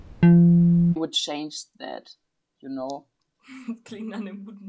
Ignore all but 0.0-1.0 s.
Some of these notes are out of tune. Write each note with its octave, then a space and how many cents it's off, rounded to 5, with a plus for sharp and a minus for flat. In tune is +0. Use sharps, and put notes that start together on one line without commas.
F3 -30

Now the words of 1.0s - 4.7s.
would change that, you know. Klingt nach einem guten